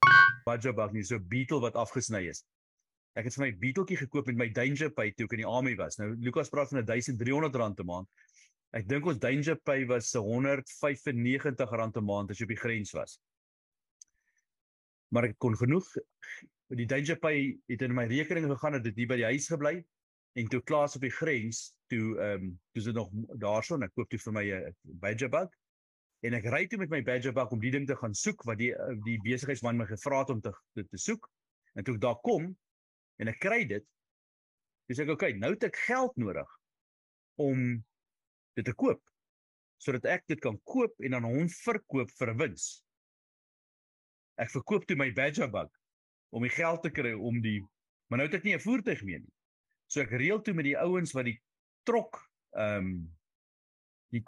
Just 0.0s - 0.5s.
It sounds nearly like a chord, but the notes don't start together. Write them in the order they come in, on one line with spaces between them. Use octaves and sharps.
C#6 F#6 G6